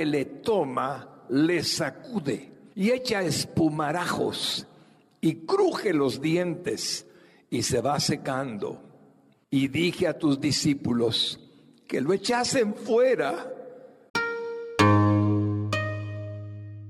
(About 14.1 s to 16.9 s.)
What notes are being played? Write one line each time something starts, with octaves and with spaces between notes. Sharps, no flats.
A#4
G#2
D#5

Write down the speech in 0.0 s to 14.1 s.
le toma, le sacude y echa espumarajos y cruje los dientes y se va secando. Y dije a tus discípulos que lo echasen fuera